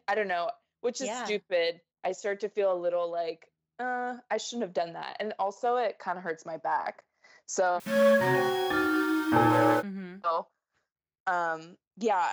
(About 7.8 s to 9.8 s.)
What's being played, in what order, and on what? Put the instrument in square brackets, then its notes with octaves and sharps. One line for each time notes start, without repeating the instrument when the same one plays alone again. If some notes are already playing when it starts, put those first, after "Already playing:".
[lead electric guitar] A3 [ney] C#5
[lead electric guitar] C3 [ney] F#4 [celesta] C#5 A#5 A#6
[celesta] C5 G5 [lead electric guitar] G#5
[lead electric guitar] D#4 [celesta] D6 F6 [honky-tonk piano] A6
[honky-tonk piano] A#2 A4
[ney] B4 [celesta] C#5 E6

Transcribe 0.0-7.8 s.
I don't know, which is Yeah. stupid. I start to feel a little like, uh, I shouldn't have done that. And also it kind of hurts my back. So,